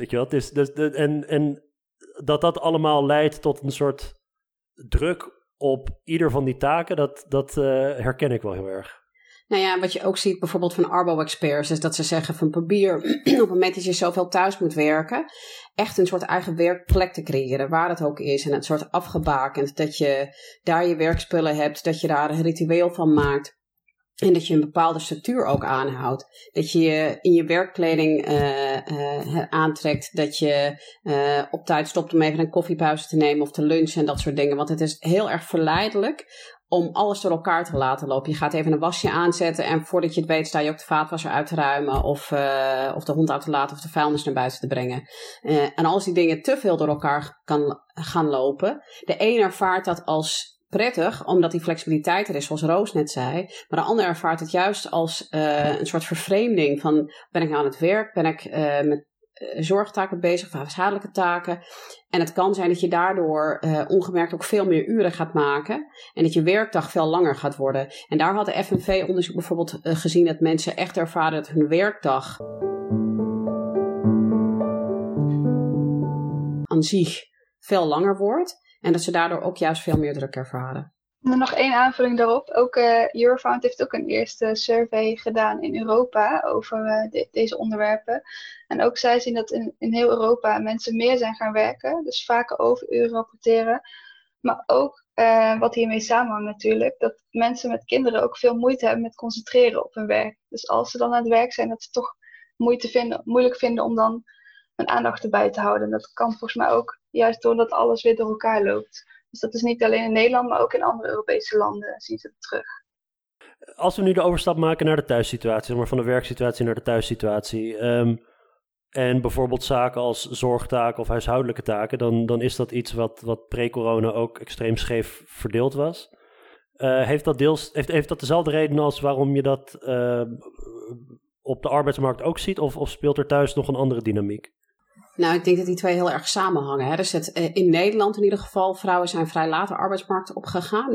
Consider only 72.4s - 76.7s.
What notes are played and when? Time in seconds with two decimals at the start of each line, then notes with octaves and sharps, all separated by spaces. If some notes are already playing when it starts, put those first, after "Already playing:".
Already playing: A2 A3 D5
72.61 G4
72.90 A2
73.19 A3
73.47 D5
73.75 G4
74.04 A2
74.31 A3
74.60 D5
74.88 G4
75.16 D3
75.45 B3
75.73 D3
76.02 D4
76.30 D3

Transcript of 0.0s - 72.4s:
Weet je wel? Dus, de, en, en dat dat allemaal leidt tot een soort druk op ieder van die taken, dat, dat uh, herken ik wel heel erg. Nou ja, wat je ook ziet bijvoorbeeld van Arbo-experts, is dat ze zeggen van probeer op het moment dat je zoveel thuis moet werken, echt een soort eigen werkplek te creëren, waar het ook is. En een soort afgebakend, dat je daar je werkspullen hebt, dat je daar een ritueel van maakt. En dat je een bepaalde structuur ook aanhoudt. Dat je in je werkkleding uh, aantrekt. Dat je uh, op tijd stopt om even een koffiepauze te nemen of te lunchen en dat soort dingen. Want het is heel erg verleidelijk om alles door elkaar te laten lopen. Je gaat even een wasje aanzetten en voordat je het weet sta je ook de vaatwasser uit te ruimen of, uh, of de hond uit te laten of de vuilnis naar buiten te brengen. Uh, en als die dingen te veel door elkaar kan gaan lopen, de een ervaart dat als prettig, omdat die flexibiliteit er is, zoals Roos net zei. Maar de ander ervaart het juist als uh, een soort vervreemding van ben ik nou aan het werk, ben ik met eh, zorgtaken bezig, of huishoudelijke taken. En het kan zijn dat je daardoor uh, ongemerkt ook veel meer uren gaat maken. En dat je werkdag veel langer gaat worden. En daar had de FNV-onderzoek bijvoorbeeld uh, gezien dat mensen echt ervaren dat hun werkdag